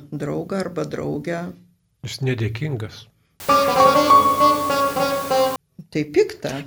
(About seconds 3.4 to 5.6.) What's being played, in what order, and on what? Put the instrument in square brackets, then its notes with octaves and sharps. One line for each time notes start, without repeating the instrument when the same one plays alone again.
[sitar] C#4 [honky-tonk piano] D6
[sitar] B3
C4
[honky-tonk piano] C#6
[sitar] C#4
D4
[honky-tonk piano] C#6
[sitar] D4
C#4
C4
C#4
C4